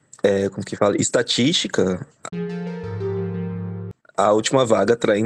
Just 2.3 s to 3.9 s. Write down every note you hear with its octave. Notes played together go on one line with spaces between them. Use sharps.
F3 G#4
F3 A4
F3 A#4
G#2 A4
G#2 G4
F3
F3
G#2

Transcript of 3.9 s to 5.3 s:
a última vaga tá,